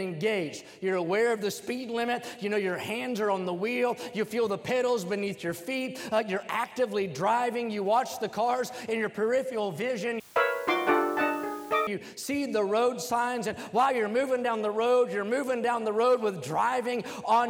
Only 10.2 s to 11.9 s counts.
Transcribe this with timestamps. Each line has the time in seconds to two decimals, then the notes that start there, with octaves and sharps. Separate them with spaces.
10.36 A#4 B4 C#5 E5 F5 B5
10.67 D#4 F4 F#4 C6 D6
10.87 D4 F4 G4 A4 D5 F#5
11.17 D4 D#5 F#5 A5
11.43 G#4
11.71 A4 D#5 D6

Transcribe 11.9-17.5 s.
You see the road signs. And while you're moving down the road, you're moving down the road with driving on